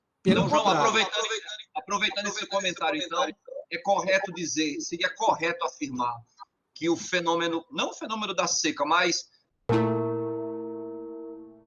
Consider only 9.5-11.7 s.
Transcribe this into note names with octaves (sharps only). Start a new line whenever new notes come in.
A#2 A3 E4 A#4